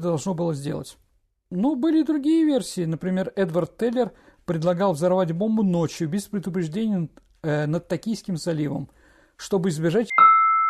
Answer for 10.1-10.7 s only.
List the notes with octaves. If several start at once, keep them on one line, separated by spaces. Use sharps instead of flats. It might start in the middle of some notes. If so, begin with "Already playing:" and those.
Already playing: C7
E6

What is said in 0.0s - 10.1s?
должно было сделать. Ну, были и другие версии. Например, Эдвард Теллер предлагал взорвать бомбу ночью без предупреждения э, над Токийским заливом, чтобы избежать